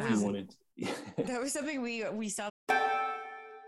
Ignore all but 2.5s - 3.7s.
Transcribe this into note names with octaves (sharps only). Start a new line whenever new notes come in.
A4 G5